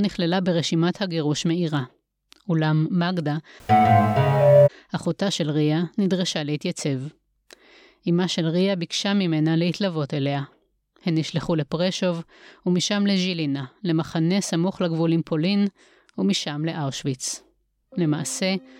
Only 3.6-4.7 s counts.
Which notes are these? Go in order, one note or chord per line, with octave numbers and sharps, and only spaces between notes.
A2 F#5
G#2 F5
E5
C#3 D#5
D#5
D5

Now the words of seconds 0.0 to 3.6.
נכללה ברשימת הגירוש מעירה. אולם מגדה,